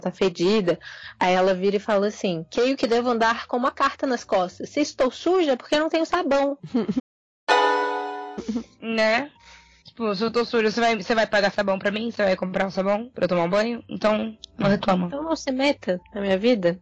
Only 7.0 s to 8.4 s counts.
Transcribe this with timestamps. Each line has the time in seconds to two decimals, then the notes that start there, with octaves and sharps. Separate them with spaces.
7.48 D4 G#4 B4 F#5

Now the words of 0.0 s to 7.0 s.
tá fedida. Aí ela vira e fala assim: Creio que devo andar com uma carta nas costas. Se estou suja, é porque eu não tenho sabão.